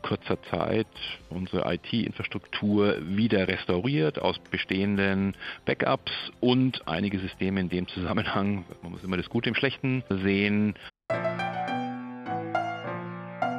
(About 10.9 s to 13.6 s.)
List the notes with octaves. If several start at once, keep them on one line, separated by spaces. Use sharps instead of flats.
A#2 F3 E5
E5
G5
F#5
B2 G5
A2 E3 F#5
F5
A#2 F3
B2 F5